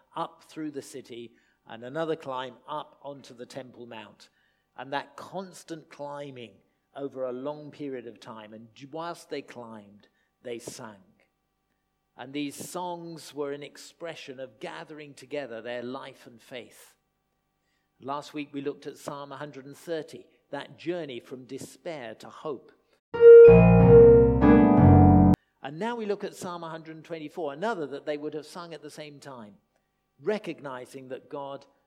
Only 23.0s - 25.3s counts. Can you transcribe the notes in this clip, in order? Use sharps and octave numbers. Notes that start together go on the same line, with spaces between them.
A#4
A#1 D#7
C2 A#4
G3 A3 B3 D4 G#4
F#1